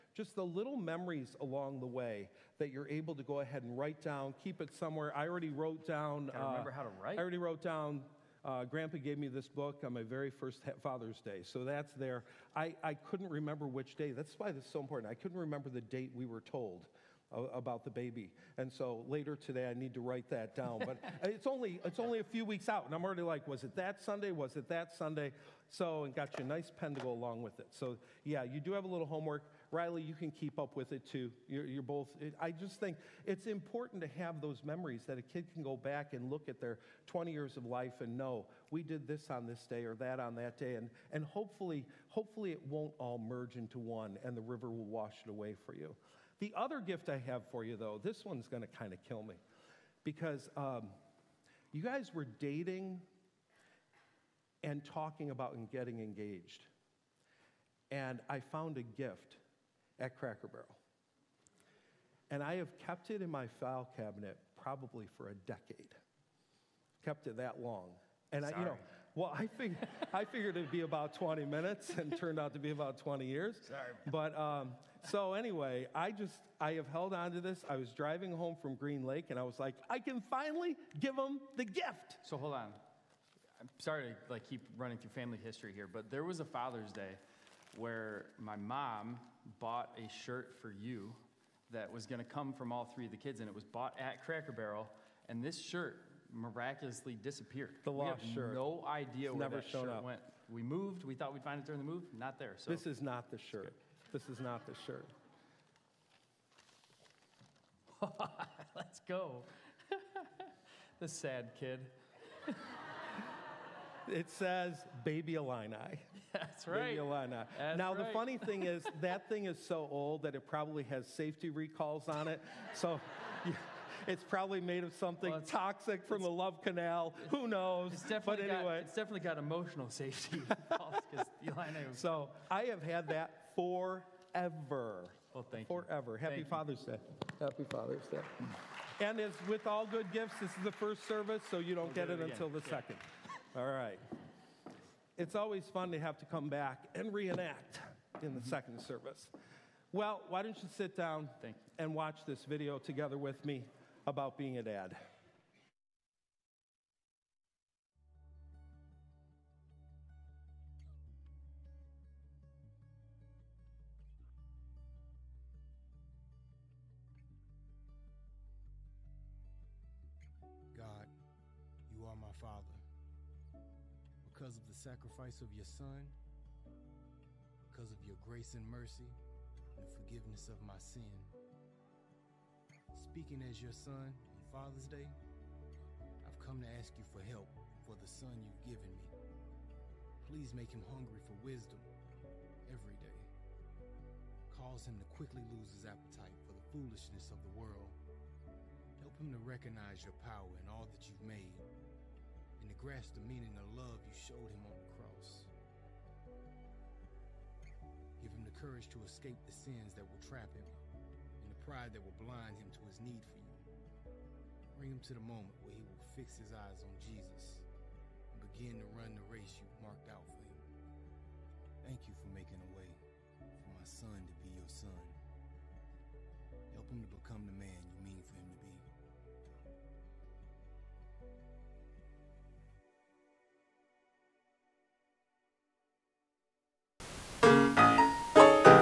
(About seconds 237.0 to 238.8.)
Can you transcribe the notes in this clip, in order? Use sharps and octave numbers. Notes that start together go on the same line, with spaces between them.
C#3 A#3
A1 D#6
A#5
D#4 G#4 A4 C#5
C2 E3 G#3 G4 D#5 F#6